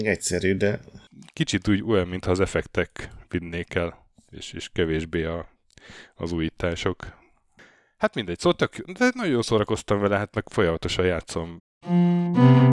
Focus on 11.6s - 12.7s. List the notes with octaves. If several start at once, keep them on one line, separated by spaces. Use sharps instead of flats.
F3
C3 B3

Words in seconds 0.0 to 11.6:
egyszerű, de... Kicsit úgy olyan, mintha az effektek vinnék el, és, és kevésbé a, az újítások. Hát mindegy, szóval tök, de nagyon szórakoztam vele, hát meg folyamatosan játszom,